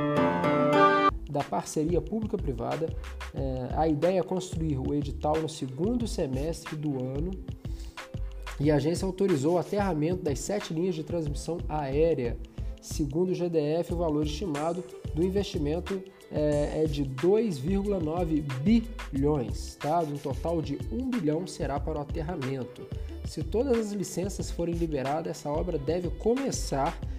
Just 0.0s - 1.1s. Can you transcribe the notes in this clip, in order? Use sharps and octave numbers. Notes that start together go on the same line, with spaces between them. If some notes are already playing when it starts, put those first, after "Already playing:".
Already playing: D3
F2
D3
D4 G4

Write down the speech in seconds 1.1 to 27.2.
da parceria pública-privada. Uh, a ideia é construir o edital no segundo semestre do ano e a agência autorizou o aterramento das sete linhas de transmissão aérea. Segundo o GDF, o valor estimado do investimento é, é de 2,9 bilhões, tá? Um total de 1 bilhão será para o aterramento. Se todas as licenças forem liberadas, essa obra deve começar